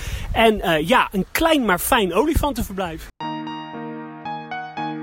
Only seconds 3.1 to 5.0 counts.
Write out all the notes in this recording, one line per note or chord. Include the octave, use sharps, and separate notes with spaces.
D#3 A#3 D#4 A#5
A#5
D#3 A#3 D#4
D#3 A#3 D#4 G#5
F#5
D#3 A#3 D#4 G#5